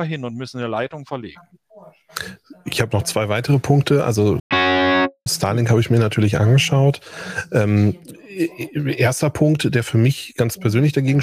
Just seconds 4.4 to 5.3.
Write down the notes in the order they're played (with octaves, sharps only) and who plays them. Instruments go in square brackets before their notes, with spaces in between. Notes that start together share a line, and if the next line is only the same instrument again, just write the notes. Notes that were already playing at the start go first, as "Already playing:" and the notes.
[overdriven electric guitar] C#4 F#4